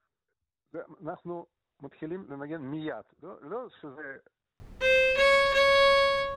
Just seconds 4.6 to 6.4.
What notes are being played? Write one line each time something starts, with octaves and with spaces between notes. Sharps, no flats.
C5
C#5
C#5